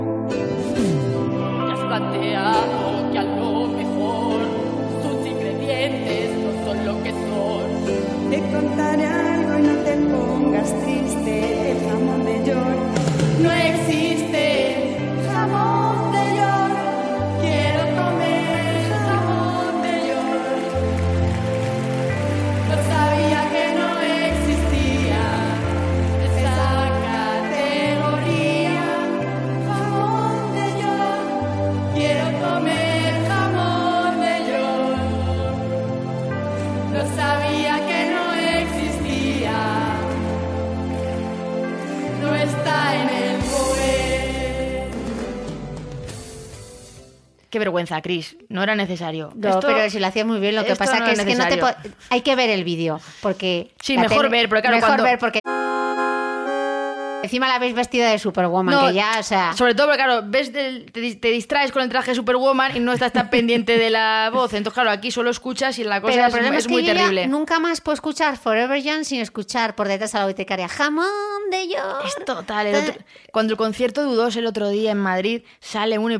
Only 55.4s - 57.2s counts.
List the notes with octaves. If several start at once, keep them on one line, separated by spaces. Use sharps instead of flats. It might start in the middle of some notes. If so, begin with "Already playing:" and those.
C4 F4 G#4 G#5
C4 F4 G#4
C#4 G#4 G5
C#4 G#4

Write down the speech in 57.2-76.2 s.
encima la veis vestida de Superwoman, No, que ya, o sea, Sobre todo porque, claro, ves del- te, te distraes con el traje de Superwoman y no estás tan pendiente de la voz. Entonces, claro, aquí solo escuchas y la cosa pero el es, problema es es, que muy yo terrible. nunca más puedo escuchar Forever Young sin escuchar por detrás a la boticaria jamón de York. Es total. el otro- cuando el concierto de U2 el otro día en Madrid sale uno y